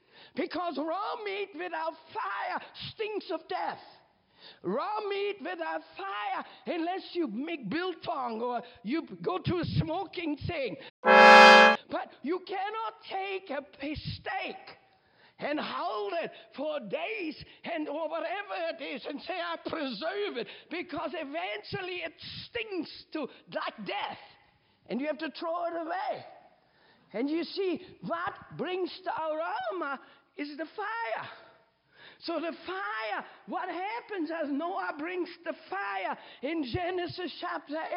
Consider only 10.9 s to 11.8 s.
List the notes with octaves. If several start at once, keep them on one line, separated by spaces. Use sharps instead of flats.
G3 A3 C5 G#5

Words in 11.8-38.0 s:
But you cannot take a, steak and hold it for days and or whatever it is and say I preserve it because eventually it stinks to like death and you have to throw it away. And you see what brings the aroma is the fire. So the fire, what happens as Noah brings the fire in Genesis chapter